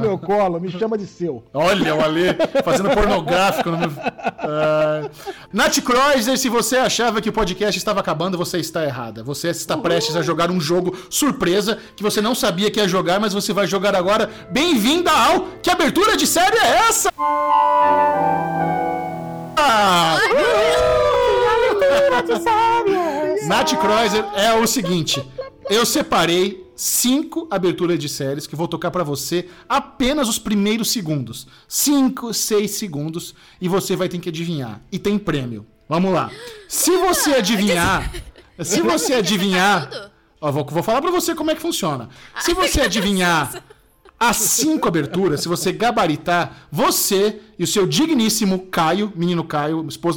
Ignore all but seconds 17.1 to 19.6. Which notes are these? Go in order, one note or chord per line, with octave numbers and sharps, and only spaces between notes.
D4 C6
D4 B5
F#2 A5
B5
A5
E3 G5
F#2
F#5
E3
B2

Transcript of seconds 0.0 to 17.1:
no meu colo. Me chama de seu. Olha o Ale fazendo pornográfico no meu. Uh... Nath Kreuzer, se você achava que o podcast estava acabando, você está errada. Você está Uhul. prestes a jogar um jogo surpresa que você não sabia que ia jogar, mas você vai jogar agora. Bem-vinda ao. Que abertura de série é essa?